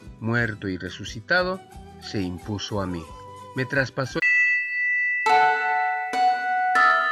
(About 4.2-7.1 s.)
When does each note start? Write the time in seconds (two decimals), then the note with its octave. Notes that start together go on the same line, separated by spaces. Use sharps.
4.22 B6 E7
5.26 A4 F#5
6.13 F#5
6.75 E5 D#6 F6 A6